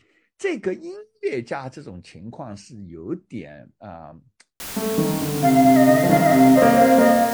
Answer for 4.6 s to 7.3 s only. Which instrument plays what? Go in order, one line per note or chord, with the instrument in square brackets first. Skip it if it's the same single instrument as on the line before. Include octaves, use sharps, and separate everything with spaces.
[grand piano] A3
D#3
D3
[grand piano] C3 [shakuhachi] F5
[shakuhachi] F5
[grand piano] C3 [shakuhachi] F5
[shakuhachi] D#5
[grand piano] D3 [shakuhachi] D#5
[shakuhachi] F5
[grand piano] F3
[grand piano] D#3 [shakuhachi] F5
[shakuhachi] F5
D#5
[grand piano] C3 [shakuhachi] F5
[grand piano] C4 [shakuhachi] D#5
[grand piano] A#3
[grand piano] C4 [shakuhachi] F5
[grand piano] A#3 [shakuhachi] D#5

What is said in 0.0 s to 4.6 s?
这个音乐家这种情况是有点啊